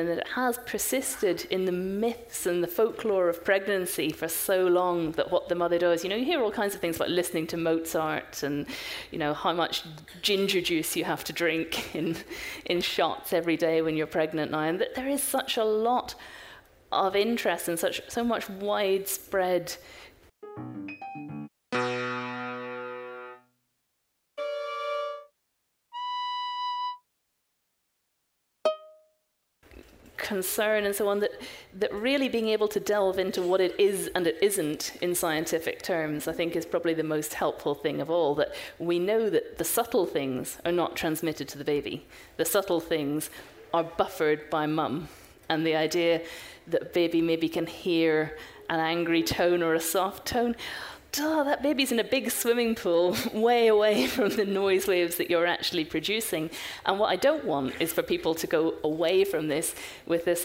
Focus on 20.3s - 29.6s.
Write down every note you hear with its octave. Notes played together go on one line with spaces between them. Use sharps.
G#4
B1
G2
D#7
G5
D3
D2
B2 B3
A#4 C#5 D5
B5
D#5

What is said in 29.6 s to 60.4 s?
concern and so on that that really being able to delve into what it is and it isn't in scientific terms I think is probably the most helpful thing of all that we know that the subtle things are not transmitted to the baby. The subtle things are buffered by mum. And the idea that baby maybe can hear an angry tone or a soft tone oh, that baby's in a big swimming pool way away from the noise waves that you're actually producing. And what I don't want is for people to go away from this with this